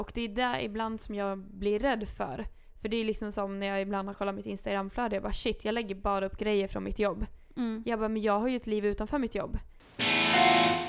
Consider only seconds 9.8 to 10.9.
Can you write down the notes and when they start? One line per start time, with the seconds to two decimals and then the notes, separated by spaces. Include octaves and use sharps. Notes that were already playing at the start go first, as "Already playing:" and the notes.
9.99 E2 A3
10.33 F4 F#4